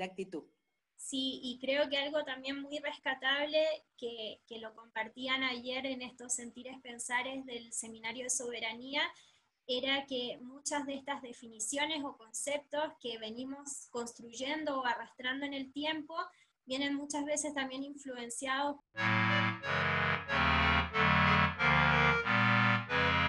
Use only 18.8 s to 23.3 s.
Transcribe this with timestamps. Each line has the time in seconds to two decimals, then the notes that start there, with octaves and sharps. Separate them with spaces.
18.96 A2 F#3 A#3 C#5
19.29 D5
19.62 F#2 C#3 E3 G#3 C#5
20.27 D#2 C#3 F3 A3 C4 C#5
20.60 A4
20.92 F2 D3 F#3 A3 A4
21.25 G#4
21.58 D2 D3 F3 A#3 A#4
21.91 A#4
22.23 A#2 G3 B3
22.88 F2 C#3 F3 G#3 C4 B4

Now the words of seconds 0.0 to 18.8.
de actitud. Sí, y creo que algo también muy rescatable que, que, lo compartían ayer en estos sentires pensares del seminario de soberanía era que muchas de estas definiciones o conceptos que venimos construyendo o arrastrando en el tiempo vienen muchas veces también influenciados